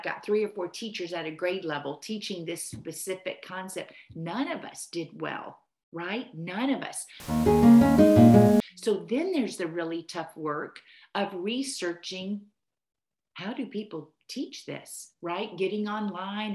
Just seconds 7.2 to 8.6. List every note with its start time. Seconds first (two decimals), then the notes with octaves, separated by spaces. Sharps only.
7.28 D#2
7.46 D#2 G#4
7.63 C#3 A#3
7.81 D#2 C#4
7.98 G#3 D#4
8.16 A#2
8.34 G#3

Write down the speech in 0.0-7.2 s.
got three or four teachers at a grade level teaching this specific concept, none of us did well. Right? None of us.